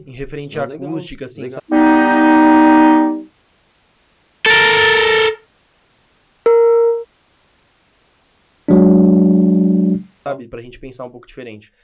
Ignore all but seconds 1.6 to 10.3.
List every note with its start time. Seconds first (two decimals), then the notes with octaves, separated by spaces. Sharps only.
1.71 G3 B3 D#4
4.46 A4 A#4
6.46 A#4
8.68 F#3 G#3 D4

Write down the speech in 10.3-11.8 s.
sabe? Pra gente pensar um pouco diferente.